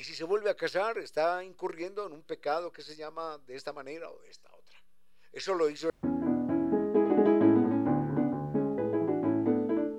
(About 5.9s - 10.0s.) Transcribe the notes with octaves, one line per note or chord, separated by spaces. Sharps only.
E2 C#4
E4
B2 B3 D4
E2 C#4 E4
G#3
G#3 E4 G#4
G#4
D4 F#4
G#3
E4 G#4
A2 C#4 E4
B3
A2
C#4
D2 B3 D4
C#3
B3 D4
D2
G#3 C#4
A2 G#4 B4
E4 G#4
E3
D4 F#4
A2 C#4 E4
A3 B3 D4
A3 E4
D4